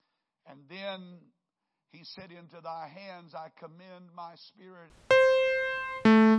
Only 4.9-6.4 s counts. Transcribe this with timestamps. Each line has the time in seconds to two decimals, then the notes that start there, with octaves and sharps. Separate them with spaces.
5.11 C5
6.05 A3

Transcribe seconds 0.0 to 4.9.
And then he said, Into thy hands I commend my spirit.